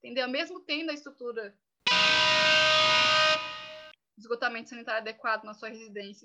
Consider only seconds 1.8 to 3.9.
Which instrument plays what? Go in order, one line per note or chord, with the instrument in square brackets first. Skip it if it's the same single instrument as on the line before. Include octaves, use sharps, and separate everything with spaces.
[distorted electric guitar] D#4 B4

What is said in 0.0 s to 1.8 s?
Entendeu? Mesmo tendo a estrutura